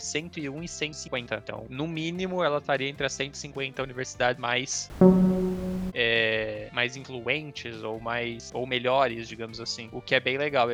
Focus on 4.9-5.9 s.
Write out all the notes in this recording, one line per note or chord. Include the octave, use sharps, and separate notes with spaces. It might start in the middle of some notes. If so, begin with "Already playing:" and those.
F#3